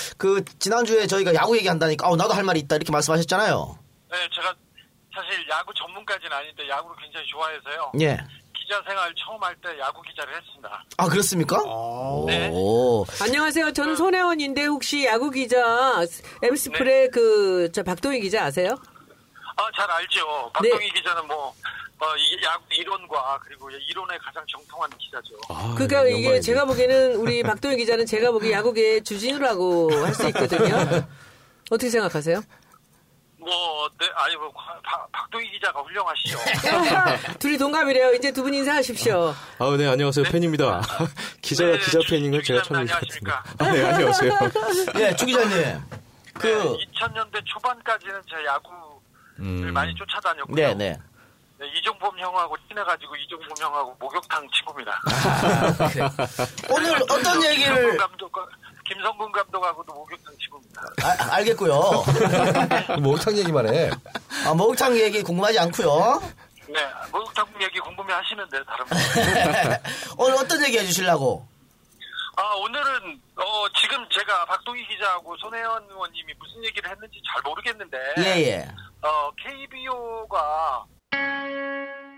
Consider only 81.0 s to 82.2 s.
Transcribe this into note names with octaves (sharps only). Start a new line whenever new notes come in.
C#4